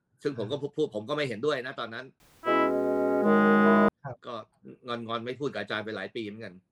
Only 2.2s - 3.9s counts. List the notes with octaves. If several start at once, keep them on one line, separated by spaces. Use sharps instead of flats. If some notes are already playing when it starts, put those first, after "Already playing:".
B2 G#3 C#4 E4
F#2 D#3 G#3
E4